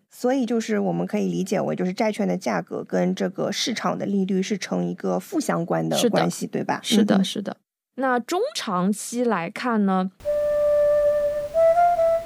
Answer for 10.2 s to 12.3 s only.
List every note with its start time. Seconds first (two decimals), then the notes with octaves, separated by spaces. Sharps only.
10.26 D5
11.55 E5
11.75 F5
11.97 E5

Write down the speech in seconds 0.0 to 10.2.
所以就是我们可以理解为，就是债券的价格跟这个市场的利率是成一个负相关的关系，对吧？是的，是的。那中长期来看呢？